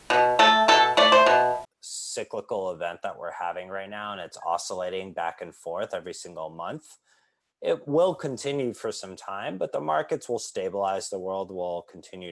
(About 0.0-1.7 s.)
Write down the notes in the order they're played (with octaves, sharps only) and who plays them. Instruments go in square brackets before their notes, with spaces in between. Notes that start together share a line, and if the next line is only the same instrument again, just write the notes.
[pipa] B2
A3 A4
B2 A4
A3 D5
C5
B2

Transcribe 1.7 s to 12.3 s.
cyclical event that we're having right now and it's oscillating back and forth every single month it will continue for some time but the markets will stabilize the world will continue